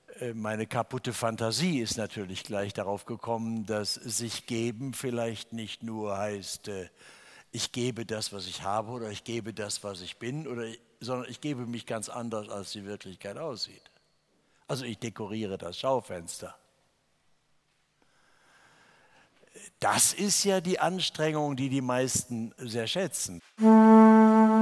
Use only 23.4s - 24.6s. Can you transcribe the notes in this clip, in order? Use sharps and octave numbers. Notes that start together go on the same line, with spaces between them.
A3